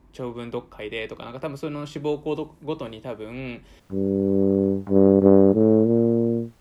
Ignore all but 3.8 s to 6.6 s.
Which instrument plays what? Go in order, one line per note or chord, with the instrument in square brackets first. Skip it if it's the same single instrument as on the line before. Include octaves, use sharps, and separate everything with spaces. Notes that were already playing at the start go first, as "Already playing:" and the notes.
[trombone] G2
G2
G2
A2
A#2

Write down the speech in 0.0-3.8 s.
長文読解でとか、なんか多分その志望校ごとに多分、